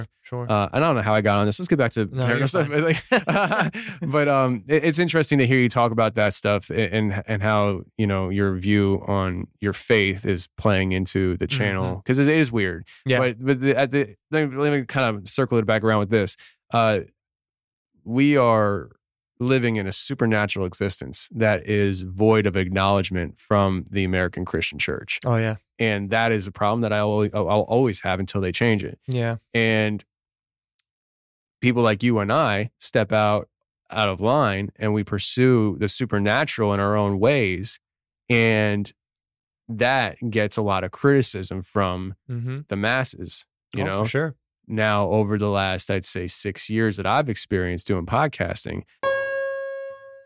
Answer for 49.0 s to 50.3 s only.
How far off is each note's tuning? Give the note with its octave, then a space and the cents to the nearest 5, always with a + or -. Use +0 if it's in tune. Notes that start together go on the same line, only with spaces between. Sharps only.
C#5 -35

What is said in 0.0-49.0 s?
stuff. sure. Uh, and I don't know how I got on this. Let's get back to No, stuff. But, like, but um, it- it's interesting to hear you talk about that stuff and and how you know your view on your faith is playing into the channel because it is weird. Mm-hmm. Yeah. But but the, at the let me, let me kind of circle it back around with this. Uh, we are living in a supernatural existence that is void of acknowledgement from the American Christian Church, oh, yeah. and that is a problem that I always, I'll always have until they change it. Yeah. And people like you and I step out out of line and we pursue the supernatural in our own ways, and that gets a lot of criticism from Mm-hmm. the masses. You oh, know, for sure. Now over the last i'd say six years that i've experienced doing podcasting